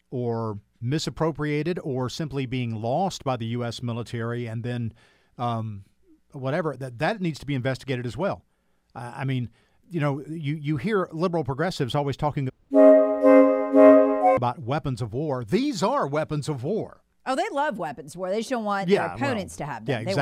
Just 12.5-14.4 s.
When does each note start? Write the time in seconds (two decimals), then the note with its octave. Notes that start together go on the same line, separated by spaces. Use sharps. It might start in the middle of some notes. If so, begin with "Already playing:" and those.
12.71 C#4 G#4 C5 D#5
13.21 C#4 G#4 C5 D#5
13.72 C#4 G#4 C5 D#5
14.21 C5 F#5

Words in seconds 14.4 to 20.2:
about weapons of war. These are weapons of war. Oh, they love weapons war. They just don't want Yeah, their opponents well, to have them. Yeah, they exactly.